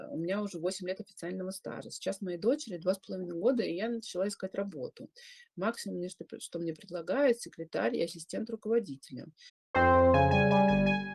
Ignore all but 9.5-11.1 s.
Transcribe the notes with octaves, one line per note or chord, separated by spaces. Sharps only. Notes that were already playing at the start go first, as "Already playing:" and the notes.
F2 C4 C5
F2
C#3 G#5
G3 G#5
G3 G#5
G1 G#5
G#5